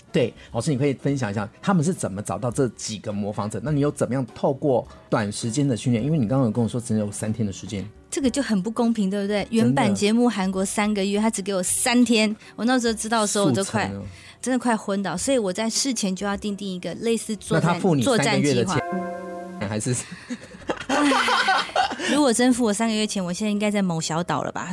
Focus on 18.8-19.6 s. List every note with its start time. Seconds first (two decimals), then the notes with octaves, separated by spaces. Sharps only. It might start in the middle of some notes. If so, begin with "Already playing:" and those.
Already playing: F4 C5
18.92 F#3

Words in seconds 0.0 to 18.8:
对，老师，你可以分享一下他们是怎么找到这几个模仿者？那你又怎么样透过短时间的训练？因为你刚刚有跟我说只有三天的时间，这个就很不公平，对不对？原版节目韩国三个月，他只给我三天，我那时候知道的时候我都快哦真的快昏倒，所以我在事前就要定定一个类似作战作战计划。